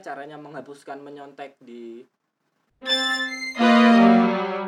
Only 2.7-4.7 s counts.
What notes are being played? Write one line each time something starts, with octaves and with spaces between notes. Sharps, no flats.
C4 A6
C7
A#3 F4 B4 D#5
F#3 G3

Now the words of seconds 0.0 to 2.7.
caranya menghapuskan menyontek di